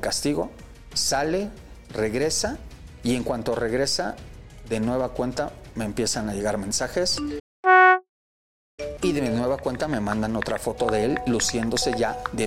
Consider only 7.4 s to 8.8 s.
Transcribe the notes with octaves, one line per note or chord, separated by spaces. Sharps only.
F#4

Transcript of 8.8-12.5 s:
y de nueva cuenta me mandan otra foto de él luciéndose ya de